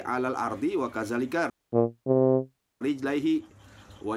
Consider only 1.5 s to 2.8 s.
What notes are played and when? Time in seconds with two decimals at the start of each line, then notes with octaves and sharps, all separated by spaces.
1.73 A#2
2.07 C3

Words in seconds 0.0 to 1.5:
alal ardi wa kazalika